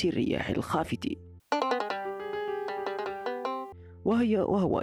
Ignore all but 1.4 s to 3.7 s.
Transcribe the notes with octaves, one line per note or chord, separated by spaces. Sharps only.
D4
C4
B3
G#3
G3 G4
G4
G#4
G#4
G4
G3
G4
G3
G#3
G3 G4
B3
C4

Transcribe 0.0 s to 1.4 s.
الرياح الخافت